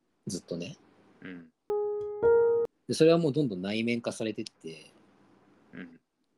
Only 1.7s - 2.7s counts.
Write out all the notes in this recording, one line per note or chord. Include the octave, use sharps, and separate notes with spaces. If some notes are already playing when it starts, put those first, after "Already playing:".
Already playing: G#4
A#4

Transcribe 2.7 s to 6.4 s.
で、それはもうどんどん内面化されてって、うん。